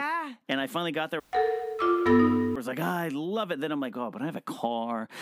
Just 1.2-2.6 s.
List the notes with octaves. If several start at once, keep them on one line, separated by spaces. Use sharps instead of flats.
A4 A#4 F#5
F4 D6 E6
G2 B3 A4 B5 E6 A#6
D#4